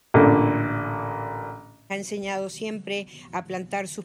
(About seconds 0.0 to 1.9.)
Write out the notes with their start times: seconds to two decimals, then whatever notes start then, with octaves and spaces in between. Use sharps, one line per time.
0.14 A1 A#2 D3